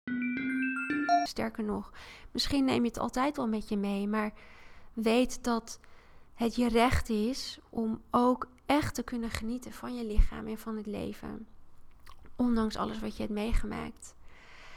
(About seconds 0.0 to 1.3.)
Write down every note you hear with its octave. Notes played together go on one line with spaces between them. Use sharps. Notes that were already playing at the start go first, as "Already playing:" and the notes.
B3
D7
C4
G6
E7
F6
D4
F5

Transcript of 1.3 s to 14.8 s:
Sterker nog, misschien neem je het altijd wel met je mee. Maar weet dat het je recht is om ook echt te kunnen genieten van je lichaam en van het leven. Ondanks alles wat je hebt meegemaakt.